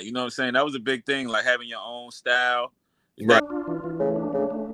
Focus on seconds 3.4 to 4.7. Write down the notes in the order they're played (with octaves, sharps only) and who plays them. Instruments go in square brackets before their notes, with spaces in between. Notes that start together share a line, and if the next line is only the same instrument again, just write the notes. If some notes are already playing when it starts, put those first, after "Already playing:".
Already playing: [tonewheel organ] D4
F4
E3
E3
[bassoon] C#3 [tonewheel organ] A3
[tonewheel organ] D4
[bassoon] C#3 [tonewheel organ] A3
[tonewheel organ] A3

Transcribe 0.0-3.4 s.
You know what I'm saying? That was a big thing, like having your own style. That right.